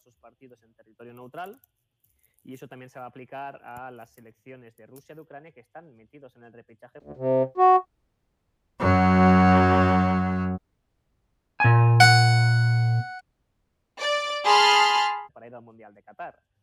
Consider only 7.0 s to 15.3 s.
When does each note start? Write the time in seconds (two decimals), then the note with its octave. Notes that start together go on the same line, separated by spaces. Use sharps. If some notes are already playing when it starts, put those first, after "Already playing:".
7.03 D2
7.17 C3
7.58 F#4
8.80 F#2 F#3
11.60 A#2 G#5
12.00 F#5
13.99 D5
14.45 G#4 A5 B5 C6 F6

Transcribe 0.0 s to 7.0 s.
sus partidos en territorio neutral. Y eso también se va a aplicar a las selecciones de Rusia y de Ucrania que están metidos en el repechaje